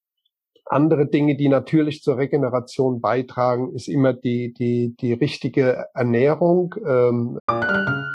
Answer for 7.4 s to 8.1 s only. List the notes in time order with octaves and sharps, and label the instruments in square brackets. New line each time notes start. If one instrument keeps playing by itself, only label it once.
[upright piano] A#2 D6
F#6
G3 F6
F#6
C#3 F6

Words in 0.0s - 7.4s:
andere Dinge, die natürlich zur Regeneration beitragen, ist immer die, die, die richtige Ernährung ähm,